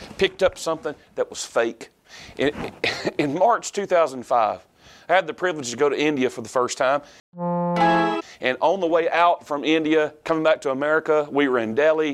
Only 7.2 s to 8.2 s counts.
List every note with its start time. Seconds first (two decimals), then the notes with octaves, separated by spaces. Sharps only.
7.35 F3
7.76 A3 E4 G#4 E5 G#5